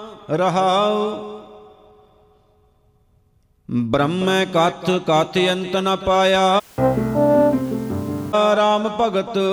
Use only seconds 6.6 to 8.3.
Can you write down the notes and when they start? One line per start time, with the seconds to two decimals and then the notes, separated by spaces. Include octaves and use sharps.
6.78 C2 C4
6.97 A3
7.15 C2 D4
7.34 C3
7.53 C4
7.71 A3
7.90 G2
8.08 D3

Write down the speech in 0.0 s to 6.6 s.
ਰਹਾਉ ਬ੍ਰਹਮੈ ਕਥ ਕਥ ਅੰਤ ਨ ਪਾਇਆ